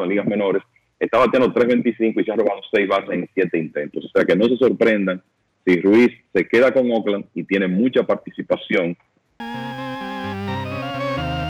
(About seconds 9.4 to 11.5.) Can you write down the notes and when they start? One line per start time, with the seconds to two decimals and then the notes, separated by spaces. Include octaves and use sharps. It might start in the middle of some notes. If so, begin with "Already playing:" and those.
Already playing: A#3 G#5
9.54 C3
9.78 C4
10.01 G3
10.24 G2
10.48 C3 A#5
10.65 D#5
10.71 C#4
10.82 F5
10.94 C3
11.00 C#5
11.17 D#2 F5